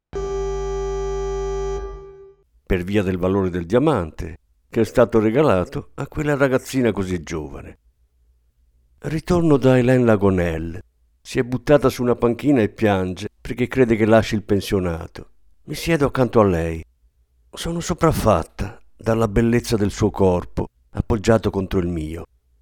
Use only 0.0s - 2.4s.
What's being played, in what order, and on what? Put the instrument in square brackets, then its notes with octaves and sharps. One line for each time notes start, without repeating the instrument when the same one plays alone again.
[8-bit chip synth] G1 G4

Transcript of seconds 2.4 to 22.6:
per via del valore del diamante che è stato regalato a quella ragazzina così giovane. Ritorno da Hélène Lagonelle. Si è buttata su una panchina e piange perché crede che lasci il pensionato. Mi siedo accanto a lei. Sono sopraffatta dalla bellezza del suo corpo appoggiato contro il mio.